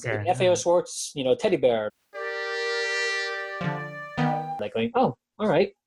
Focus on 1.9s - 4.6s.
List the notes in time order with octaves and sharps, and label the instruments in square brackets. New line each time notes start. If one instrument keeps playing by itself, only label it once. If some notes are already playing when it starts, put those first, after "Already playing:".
[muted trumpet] G4 [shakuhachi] A#4 [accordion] D5
[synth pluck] D3 F3
[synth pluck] D#3 B3 [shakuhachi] G5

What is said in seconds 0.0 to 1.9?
okay. Like FAO Schwarz, you know, teddy bear.